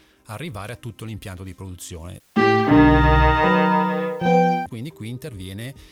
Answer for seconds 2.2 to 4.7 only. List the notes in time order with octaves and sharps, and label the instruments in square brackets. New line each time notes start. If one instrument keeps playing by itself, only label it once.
[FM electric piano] A2 [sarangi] G4
[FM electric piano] B1 D3 [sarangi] D#3
[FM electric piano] F#3 B4 A#5
[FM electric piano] F3 B3 [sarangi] G5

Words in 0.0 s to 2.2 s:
arrivare a tutto l'impianto di produzione.